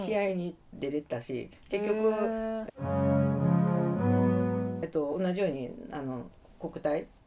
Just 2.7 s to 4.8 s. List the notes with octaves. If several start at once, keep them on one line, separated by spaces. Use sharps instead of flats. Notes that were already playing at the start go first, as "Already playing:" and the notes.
F#2 C#3 G#3 C#4
C#3 F3 G#3
G#2 F#3 B3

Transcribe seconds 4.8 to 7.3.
えっと、同じようにあの国体